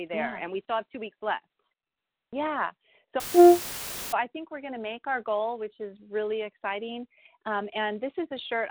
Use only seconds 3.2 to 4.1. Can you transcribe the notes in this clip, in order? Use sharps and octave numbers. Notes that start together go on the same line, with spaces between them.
F4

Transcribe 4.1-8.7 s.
I think we're going to make our goal, which is really exciting. Um, and this is a shirt.